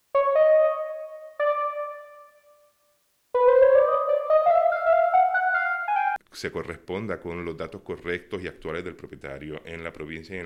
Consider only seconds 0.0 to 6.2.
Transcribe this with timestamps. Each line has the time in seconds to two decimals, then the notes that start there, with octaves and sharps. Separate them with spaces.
0.15 C#5
0.35 D#5
1.39 D5
3.34 B4
3.48 C5
3.61 C#5
3.75 D5
3.88 D#5
4.09 D5
4.30 D#5
4.46 F5
4.51 E5
4.72 F5
4.86 E5
4.93 F5
5.14 F#5
5.34 F#5
5.54 F5
5.88 G#5
5.96 G5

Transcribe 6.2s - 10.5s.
se corresponda con los datos correctos y actuales del propietario en la provincia y en